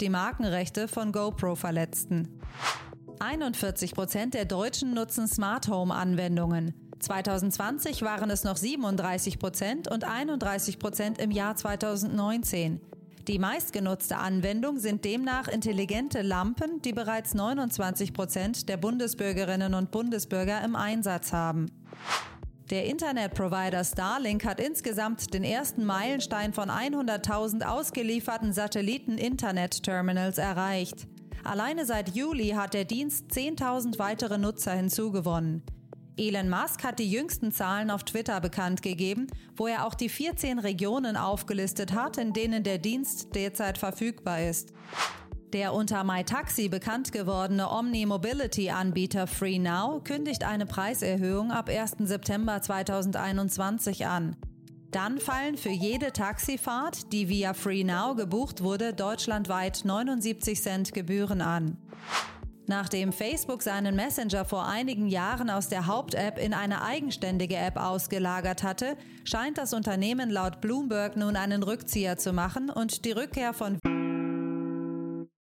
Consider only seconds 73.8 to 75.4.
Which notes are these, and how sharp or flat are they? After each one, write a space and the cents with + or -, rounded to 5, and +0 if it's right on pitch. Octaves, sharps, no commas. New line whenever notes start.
E3 +25 C#4 -35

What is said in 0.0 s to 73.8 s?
die Markenrechte von GoPro verletzten. 41 Prozent der Deutschen nutzen Smart Home Anwendungen. 2020 waren es noch 37 Prozent und 31 Prozent im Jahr 2019. Die meistgenutzte Anwendung sind demnach intelligente Lampen, die bereits 29 Prozent der Bundesbürgerinnen und Bundesbürger im Einsatz haben. Der Internetprovider Starlink hat insgesamt den ersten Meilenstein von 100.000 ausgelieferten Satelliten-Internet-Terminals erreicht. Alleine seit Juli hat der Dienst 10.000 weitere Nutzer hinzugewonnen. Elon Musk hat die jüngsten Zahlen auf Twitter bekannt gegeben, wo er auch die 14 Regionen aufgelistet hat, in denen der Dienst derzeit verfügbar ist. Der unter MyTaxi bekannt gewordene Omni-Mobility-Anbieter FreeNow kündigt eine Preiserhöhung ab 1. September 2021 an. Dann fallen für jede Taxifahrt, die via FreeNow gebucht wurde, deutschlandweit 79 Cent Gebühren an. Nachdem Facebook seinen Messenger vor einigen Jahren aus der Haupt-App in eine eigenständige App ausgelagert hatte, scheint das Unternehmen laut Bloomberg nun einen Rückzieher zu machen und die Rückkehr von